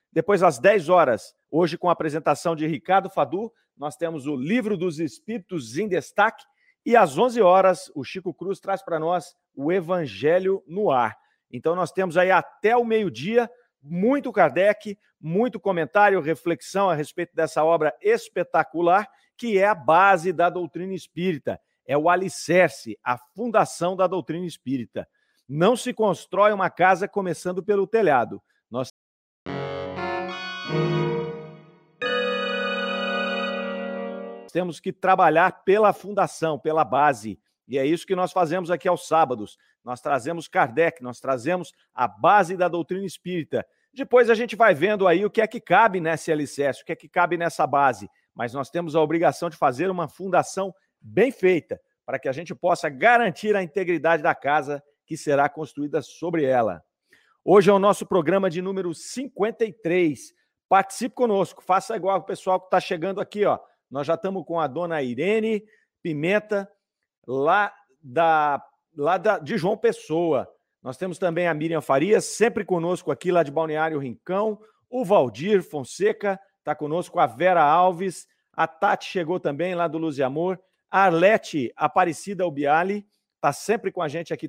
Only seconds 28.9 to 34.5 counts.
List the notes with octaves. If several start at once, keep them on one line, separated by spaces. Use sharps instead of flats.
F#2 C#3
F#3 F4
C#6 D#6 F#6
F2 D#3 G#3
G3 A#3 C#4 B4 D#6 F#6 G#6 A6